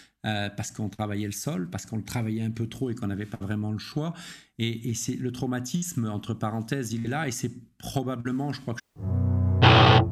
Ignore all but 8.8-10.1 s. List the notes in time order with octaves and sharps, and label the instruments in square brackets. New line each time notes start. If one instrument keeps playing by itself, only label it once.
[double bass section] F#2 B2
[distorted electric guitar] B1 A2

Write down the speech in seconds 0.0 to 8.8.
euh, parce qu'on travaillait le sol, parce qu'on le travaillait un peu trop et qu'on n'avait pas vraiment le choix. Et, c'est le traumatisme, entre parenthèses, il est là et c'est probablement, je crois que